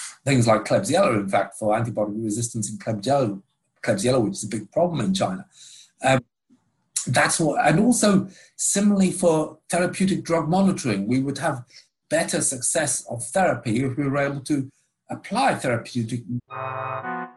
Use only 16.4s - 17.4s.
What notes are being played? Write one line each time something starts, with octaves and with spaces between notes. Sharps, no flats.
A2 C3 D#6
F3 B3 F#4